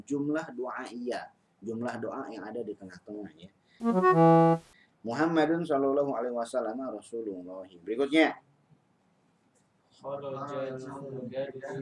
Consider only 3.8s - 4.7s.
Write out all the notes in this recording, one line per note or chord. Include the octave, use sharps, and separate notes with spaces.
A#3
F#3
F#4
E3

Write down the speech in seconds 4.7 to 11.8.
Muhammadun sallallahu alaihi wasallam Rasulullah. Berikutnya.